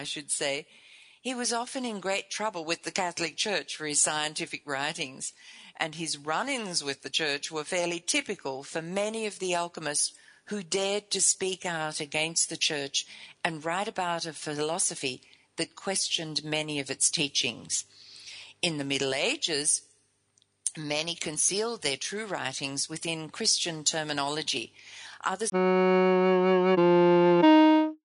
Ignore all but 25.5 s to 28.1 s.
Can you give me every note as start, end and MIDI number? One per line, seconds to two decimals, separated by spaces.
25.54 26.76 54
26.77 27.42 53
27.42 27.87 63